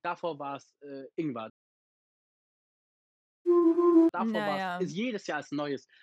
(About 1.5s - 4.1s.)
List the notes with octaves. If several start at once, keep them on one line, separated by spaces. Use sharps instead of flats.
F4
E4
F4
E4